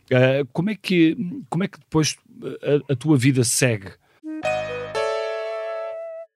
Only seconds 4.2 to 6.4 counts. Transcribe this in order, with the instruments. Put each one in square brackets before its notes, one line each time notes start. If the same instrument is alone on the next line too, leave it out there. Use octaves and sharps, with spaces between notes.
[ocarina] D#4
[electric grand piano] G#1 D#5 D#7 [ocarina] F#5
[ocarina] B4
[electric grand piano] A4 C#5 D5 [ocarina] E5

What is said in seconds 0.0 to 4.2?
Uh, como, é que, como é que depois a, a, tua vida segue?